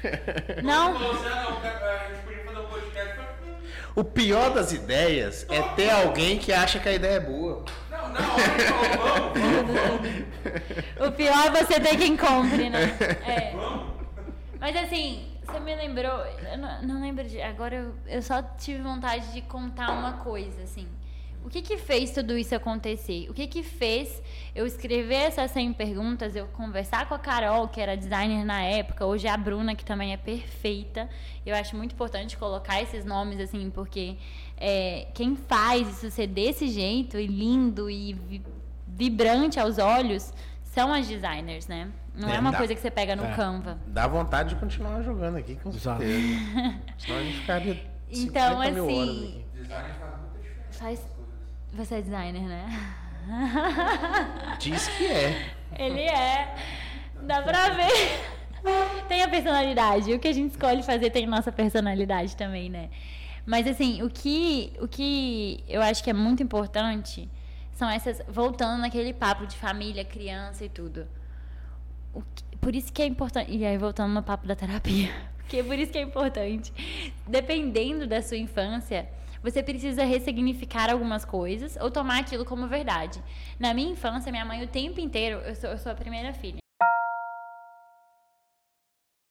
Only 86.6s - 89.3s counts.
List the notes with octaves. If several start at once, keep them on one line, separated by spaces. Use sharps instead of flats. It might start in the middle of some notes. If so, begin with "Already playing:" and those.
F5 A#5 F6